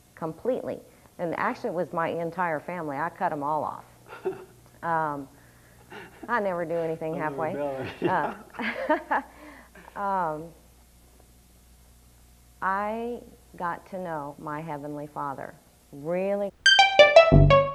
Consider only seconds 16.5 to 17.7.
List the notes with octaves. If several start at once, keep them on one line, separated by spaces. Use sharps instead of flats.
G6
G5
D5
E5
G1
C#5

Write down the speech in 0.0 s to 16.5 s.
completely, and actually it was my entire family, I cut them all off. um, I never do anything halfway. Uh, um, I got to know my Heavenly Father, really